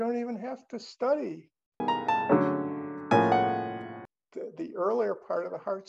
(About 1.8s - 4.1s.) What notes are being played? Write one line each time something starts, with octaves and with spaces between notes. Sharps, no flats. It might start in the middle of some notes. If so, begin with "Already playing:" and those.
Already playing: D#3 G3 B3 G#5
A#5
A5
D3 F#3 A3 C#4
A2 F3 A#3 C#4 G#5
F#5